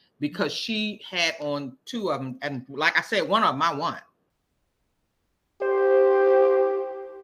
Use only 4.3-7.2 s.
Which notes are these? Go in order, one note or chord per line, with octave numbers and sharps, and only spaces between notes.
G4 C5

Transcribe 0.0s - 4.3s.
because she had on two of them. And like I said, one of them I want.